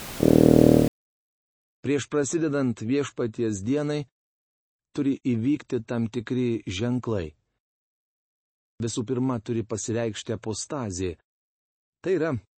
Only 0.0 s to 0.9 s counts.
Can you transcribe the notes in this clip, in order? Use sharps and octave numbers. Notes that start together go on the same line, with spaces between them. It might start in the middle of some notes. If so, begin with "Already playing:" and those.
D#1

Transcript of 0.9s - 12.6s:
Prieš prasidedant viešpaties dienai turi įvykti tam tikri ženklai visų pirma turi pasireikšti apostazė. Tai yra